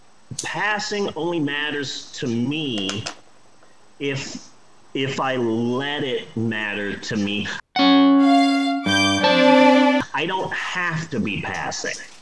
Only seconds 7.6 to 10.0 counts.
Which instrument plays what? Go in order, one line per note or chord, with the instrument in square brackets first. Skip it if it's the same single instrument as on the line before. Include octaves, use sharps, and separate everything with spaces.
[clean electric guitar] C#4 F#5
[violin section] F5
[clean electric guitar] G2 [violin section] D6 G6
[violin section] C4 D4 D5 [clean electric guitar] C5 A5